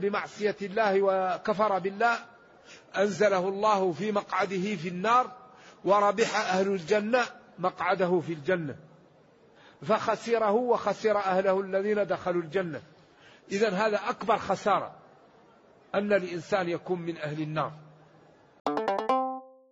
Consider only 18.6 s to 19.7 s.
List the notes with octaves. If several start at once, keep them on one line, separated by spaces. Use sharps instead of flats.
D3
A3
G3
A3
C4